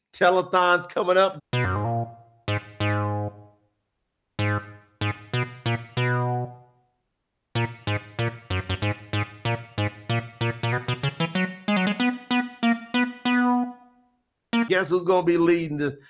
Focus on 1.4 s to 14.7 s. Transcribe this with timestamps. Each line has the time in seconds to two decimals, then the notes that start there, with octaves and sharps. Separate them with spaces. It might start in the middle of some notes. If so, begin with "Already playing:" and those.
1.53 B2
1.64 F#2
1.75 G#2
1.84 A#2
2.48 G#2
2.80 G#2
4.39 G#2
5.01 G#2
5.34 B2
5.66 A#2
5.97 B2
7.55 A#2
7.87 G#2
8.19 A#2
8.50 F#2
8.69 F#2
8.82 G#2
9.13 G#2
9.45 A#2
9.78 G#2
10.09 A#2
10.41 A#2
10.63 A#2
10.72 B2
10.88 B2
11.03 C#3
11.20 E3
11.35 F#3
11.68 G#3
11.76 F#3
11.87 G#3
12.00 B3
12.31 B3
12.63 A#3
12.94 B3
13.25 B3
14.53 A#3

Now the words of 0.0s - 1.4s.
telethons coming up.